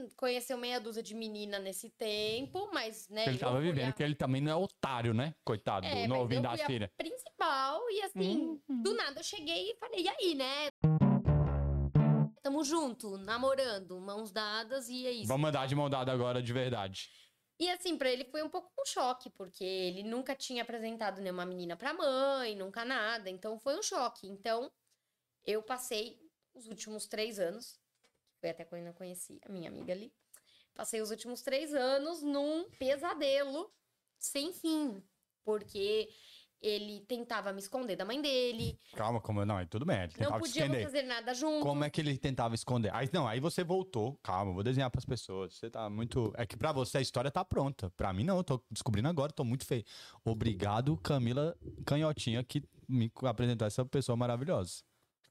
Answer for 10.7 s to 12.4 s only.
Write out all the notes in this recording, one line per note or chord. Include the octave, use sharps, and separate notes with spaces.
D#3
C#3 G3 A#3
A1 D2 D3
C#2
D3 D#3 A3